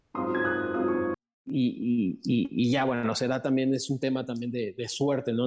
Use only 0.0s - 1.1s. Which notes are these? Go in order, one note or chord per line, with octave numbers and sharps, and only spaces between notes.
G#2 F#3 C4 F4 C6 D#6
G#6
D#6 F#6
G#2 F#3 C4 F4 D#6
C#6